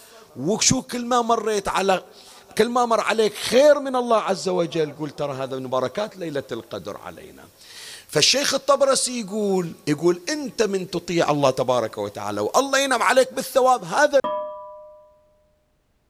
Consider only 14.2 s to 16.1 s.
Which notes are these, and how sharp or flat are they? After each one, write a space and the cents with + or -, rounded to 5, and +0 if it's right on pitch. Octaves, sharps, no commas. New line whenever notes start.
D#5 -45 B5 +0 D6 +0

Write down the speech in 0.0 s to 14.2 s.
وشو كل ما مريت على كل ما مر عليك خير من الله عز وجل قول ترى هذا من بركات ليلة القدر علينا. فالشيخ الطبرسي يقول يقول أنت من تطيع الله تبارك وتعالى والله ينعم عليك بالثواب هذا